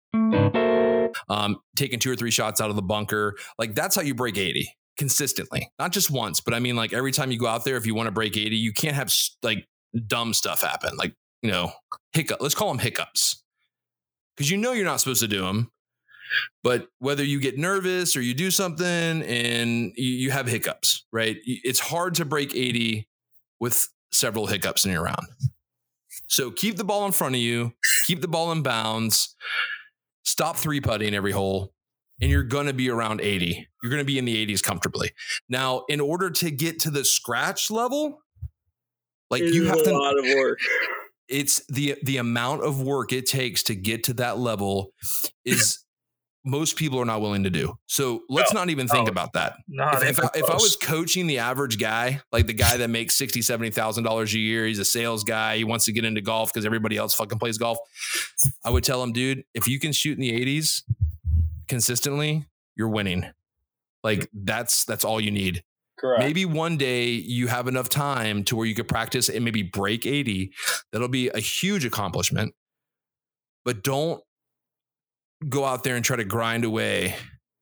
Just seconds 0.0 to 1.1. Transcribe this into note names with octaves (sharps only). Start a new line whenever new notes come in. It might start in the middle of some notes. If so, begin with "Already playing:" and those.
A3
G#2 C#3 G#3 D4 D#4 B4
A#3 F#4 A4 A#4 C5 E5